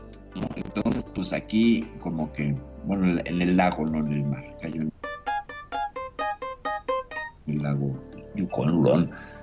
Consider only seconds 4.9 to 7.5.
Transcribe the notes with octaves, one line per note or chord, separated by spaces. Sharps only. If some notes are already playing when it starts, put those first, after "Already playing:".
D5
F5 G#5
D5
F5 G#5
C5
D#5 G#5
C5
D#5 G#5
C5
D#5 A#5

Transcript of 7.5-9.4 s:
el lago Yukon.